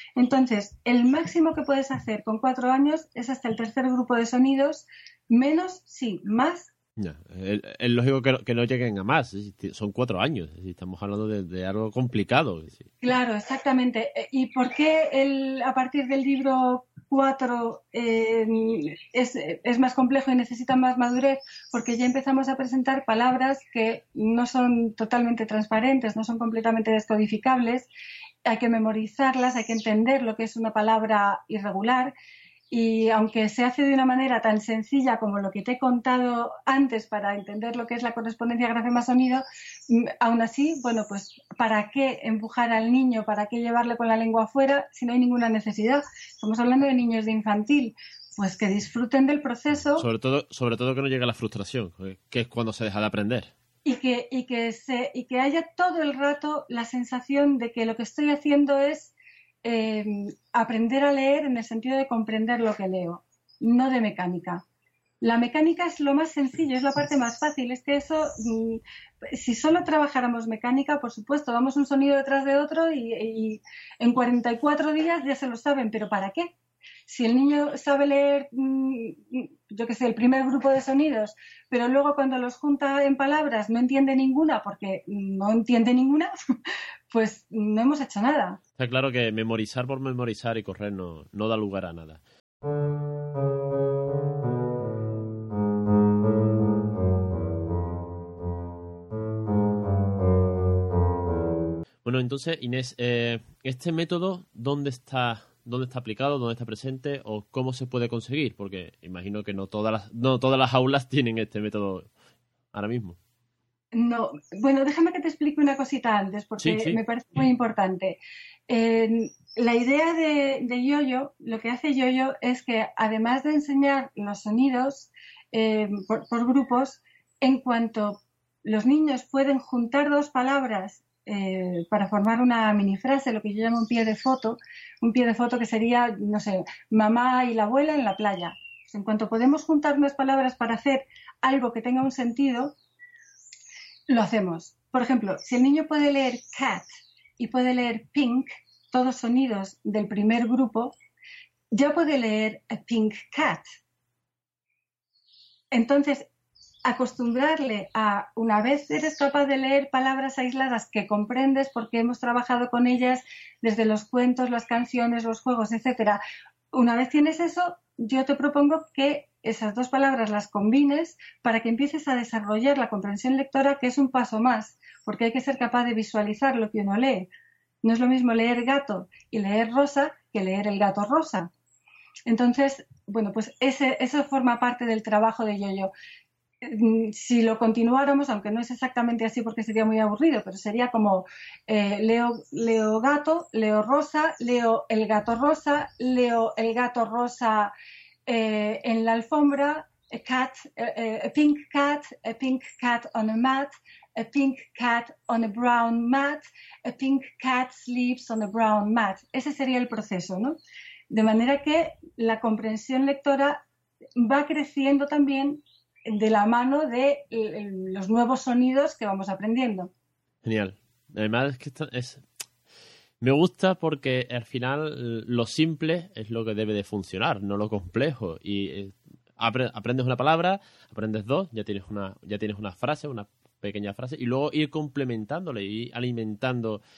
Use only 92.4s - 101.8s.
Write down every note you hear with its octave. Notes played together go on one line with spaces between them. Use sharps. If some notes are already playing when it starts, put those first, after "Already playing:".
D3
C#3
C#3
D3
B2
A2
G#2
G#2
A2
G#2
F#2
E2
F2
F2
A2
G#2
G2
F#2
F#2
F2
E2